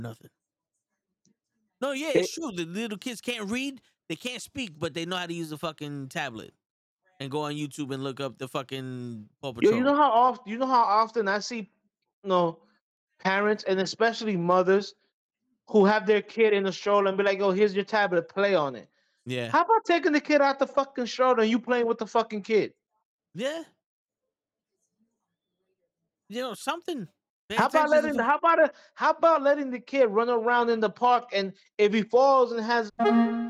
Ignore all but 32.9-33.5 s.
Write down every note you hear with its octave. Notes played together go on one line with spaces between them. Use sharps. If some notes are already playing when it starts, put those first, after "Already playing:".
A#3
G#4
A#3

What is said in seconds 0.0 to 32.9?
nothing. No, yeah, it's true. The little kids can't read, they can't speak, but they know how to use a fucking tablet and go on YouTube and look up the fucking Paw Yo, Patrol. you know how often you know how often I see, you know, parents and especially mothers who have their kid in the stroller and be like, "Yo, here's your tablet, play on it." yeah, How about taking the kid out the fucking stroller and you playing with the fucking kid? yeah. You know something. Pay How about letting the- how about a, how about letting the kid run around in the park and if he falls and has